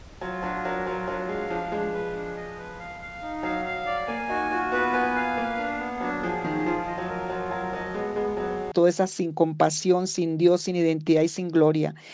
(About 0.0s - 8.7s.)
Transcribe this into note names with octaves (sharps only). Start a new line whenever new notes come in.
F#3 F4
F#3 D4
F#3 A#4
F#3 F4
F#3 D4
G#3 F5
F3 D4
G#3 D4
B4
D4
D#5
B4
F5
F5
D#4
F#3 F5
F5
D5
A#3 G#5
D#4 F#4
F4 F#4
B3 B4
B3 G#5
F5
A#3 B4
D4
B3
F#3 D4
F3 G#4
D#3 G#4
F3 F4
D#5
F#3
A#4
F#3 F4
F#3 A#4
F#3 D#5
G#3 B3
G#3 B3
F#3 B3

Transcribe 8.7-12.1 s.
todas esas sin compasión, sin Dios, sin identidad y sin gloria.